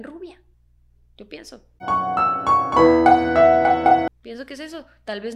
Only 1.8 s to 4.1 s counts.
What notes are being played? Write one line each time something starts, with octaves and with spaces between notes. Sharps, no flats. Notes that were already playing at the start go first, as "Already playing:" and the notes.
Already playing: F#2 F#5
C#6
E6
C#6
C#6
E2 E3 B3 B5
F#5
E5
F#5
F#5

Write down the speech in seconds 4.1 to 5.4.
pienso que es eso. Tal vez